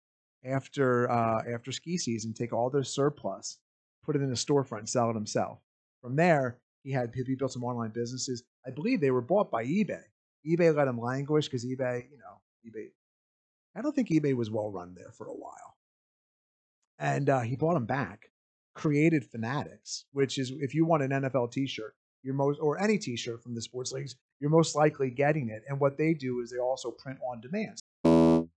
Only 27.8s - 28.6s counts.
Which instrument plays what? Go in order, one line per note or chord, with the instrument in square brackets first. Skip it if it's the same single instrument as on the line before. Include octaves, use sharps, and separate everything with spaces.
[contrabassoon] E2